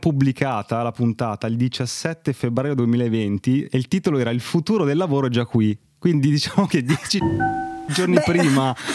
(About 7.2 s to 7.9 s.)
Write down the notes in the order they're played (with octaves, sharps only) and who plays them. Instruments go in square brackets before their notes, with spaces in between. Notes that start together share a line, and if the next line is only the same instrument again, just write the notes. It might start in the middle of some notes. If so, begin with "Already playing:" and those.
[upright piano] G#1 [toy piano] E4
[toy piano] C#4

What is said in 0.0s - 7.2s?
pubblicata la puntata il 17 febbraio 2020 e il titolo era Il futuro del lavoro è già qui. Quindi diciamo che dieci